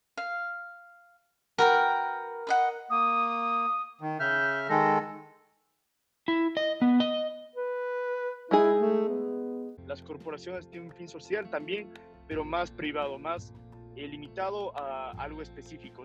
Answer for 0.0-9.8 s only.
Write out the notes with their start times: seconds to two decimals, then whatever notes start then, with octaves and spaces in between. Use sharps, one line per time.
0.17 F5
1.58 F#4 A#4 B4 G5
2.47 B4 D#5 F#5
2.90 A#3 D#6
4.01 D#3
4.20 C#3 E5 F6 G6
4.69 D#3 G#3 A4 A#6
6.28 E4
6.57 D#5
6.82 B3
7.00 D#5
7.56 B4
8.51 G#3 D#4 E4 G#4
8.81 A3
9.09 B3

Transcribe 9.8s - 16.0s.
Las corporaciones tienen un fin social también, pero más privado, más limitado a algo específico.